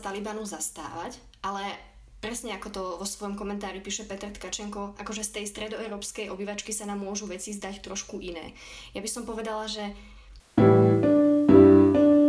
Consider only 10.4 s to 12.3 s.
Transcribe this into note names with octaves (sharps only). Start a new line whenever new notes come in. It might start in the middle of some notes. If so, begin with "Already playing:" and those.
A2 E3 G3 E4
D4
G2 G3 E4
D4